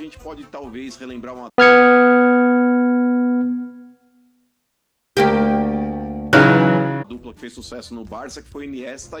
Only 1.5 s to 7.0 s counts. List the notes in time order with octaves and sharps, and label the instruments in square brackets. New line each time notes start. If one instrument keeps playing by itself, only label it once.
[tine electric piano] B3 F6 G#6 C#7
[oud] D2 A#3 G4
[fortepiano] C#3 F6 F#6 [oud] E3 F#3 D#4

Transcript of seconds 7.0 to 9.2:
dupla que fez sucesso no Barça, que foi Iniesta